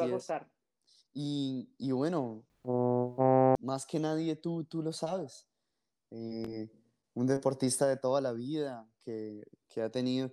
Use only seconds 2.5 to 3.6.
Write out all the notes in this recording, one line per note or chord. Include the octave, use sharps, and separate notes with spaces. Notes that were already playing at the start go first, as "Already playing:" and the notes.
B2
C3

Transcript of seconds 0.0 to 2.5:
va a costar. Y, y, bueno,